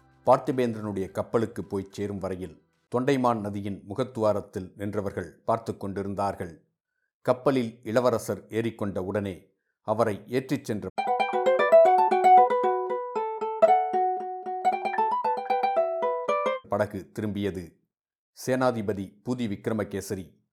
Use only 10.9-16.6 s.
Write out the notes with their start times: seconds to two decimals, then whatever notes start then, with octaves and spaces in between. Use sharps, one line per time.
10.98 G5
11.07 B4 F#5
11.20 G5
11.33 F#4 B4
11.46 C5
11.59 B4 D5
11.72 E5
11.85 F#4 F#5
11.98 A5
12.11 F#4 G5
12.24 F#5
12.37 B4
12.50 B4
12.63 F#4
12.90 B4
13.15 A4
13.41 A4
13.62 E5
13.67 A4 F#5
13.93 F#4
14.20 F#4
14.46 F#4
14.65 F#5
14.72 F#4 G5
14.85 G5
14.98 A4 A5
15.11 B5
15.24 B4 A5
15.37 G5
15.50 B4 G5
15.63 G5
15.76 F#4 E5
16.02 B4
16.28 B4 D5
16.46 C5